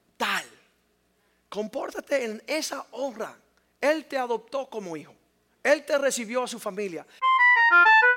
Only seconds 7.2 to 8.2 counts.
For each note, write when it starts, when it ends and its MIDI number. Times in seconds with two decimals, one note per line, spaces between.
7.23 7.35 84
7.39 7.54 83
7.56 7.66 82
7.71 7.85 65
7.85 8.02 81
8.02 8.10 71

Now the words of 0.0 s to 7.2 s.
tal. Compórtate en esa honra. Él te adoptó como hijo. Él te recibió a su familia.